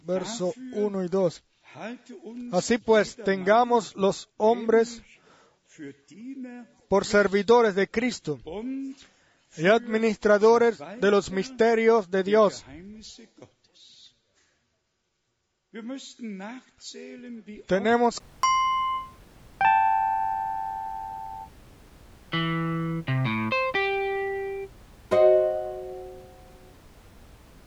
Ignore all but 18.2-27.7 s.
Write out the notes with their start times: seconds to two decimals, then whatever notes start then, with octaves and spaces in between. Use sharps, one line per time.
18.43 C6
19.61 G5 A5
22.33 E3
23.08 C3
23.25 A2
23.52 C5
23.75 G4
25.11 F#4 C5 D#5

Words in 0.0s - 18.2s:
verso 1 y 2. Halte uns Así pues, tengamos los hombres por servidores de Cristo y administradores de los misterios de Dios. Tenemos